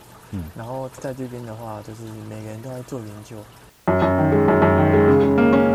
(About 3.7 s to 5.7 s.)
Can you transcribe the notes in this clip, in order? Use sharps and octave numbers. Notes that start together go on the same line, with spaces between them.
F#2
F#2
D#3
G#3
F#2
F#2
D#3
G#3
C#3
C#3
A#3
C#4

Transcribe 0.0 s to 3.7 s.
嗯，然后在这边的话，就是每个人都在做研究，